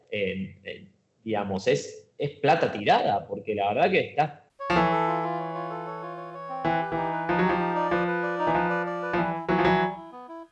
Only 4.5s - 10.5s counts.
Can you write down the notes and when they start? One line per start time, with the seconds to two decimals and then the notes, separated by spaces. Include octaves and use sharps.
4.60 C#5
4.70 F3
4.76 E3 A4
4.92 A4
5.08 F4
5.23 F4
5.40 C#5
5.54 F4
5.70 A4
5.87 C#5
6.02 F4
6.17 C#5
6.34 C#5
6.49 C4
6.65 E3 B4
6.81 G4
6.92 E3 D#4
7.13 B4
7.29 F3 D#4
7.39 F#3
7.45 F3 G4
7.59 D#4
7.75 D5
7.91 F3 B4
8.07 B4
8.23 D5
8.39 D#4
8.47 E3
8.54 F3 B4
8.70 D5
8.86 D5
9.02 B4
9.13 F3
9.17 E3 G3
9.34 E4
9.49 E3 F#3 E4
9.58 F3
9.65 E3 F#3 G3
9.80 G3
9.96 E4
10.12 B3
10.28 E4